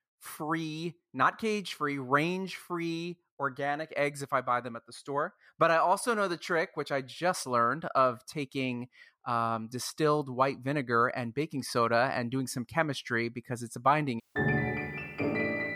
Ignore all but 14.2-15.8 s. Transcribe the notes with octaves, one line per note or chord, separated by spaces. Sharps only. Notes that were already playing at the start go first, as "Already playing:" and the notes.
E1 D2 D3 A6
D7
B6
D7
E7
A1 A2 A3 D4 D7
B6
D7
B6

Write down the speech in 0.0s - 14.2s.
free, not cage free, range free organic eggs if I buy them at the store. But I also know the trick, which I just learned, of taking um, distilled white vinegar and baking soda and doing some chemistry because it's a binding